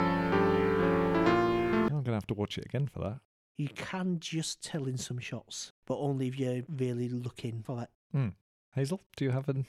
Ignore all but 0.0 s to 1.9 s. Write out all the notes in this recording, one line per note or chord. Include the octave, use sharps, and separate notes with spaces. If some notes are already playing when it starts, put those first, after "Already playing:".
Already playing: G2 F3 C#4 A4
G2 G4
F3 C#4
E4
A#2 F4
A3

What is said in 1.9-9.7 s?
I'm going to have to watch it again for that. You can just tell in some shots, but only if you're really looking for it. Hmm. Hazel, do you have an?